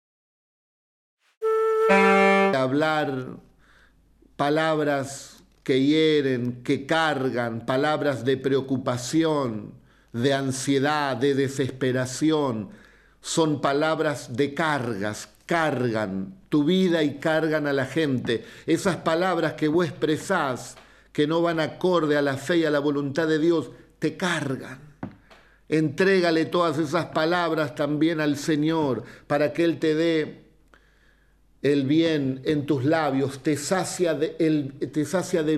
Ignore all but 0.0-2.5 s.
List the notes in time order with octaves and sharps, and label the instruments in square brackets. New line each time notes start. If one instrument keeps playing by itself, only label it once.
[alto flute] A4
[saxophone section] G3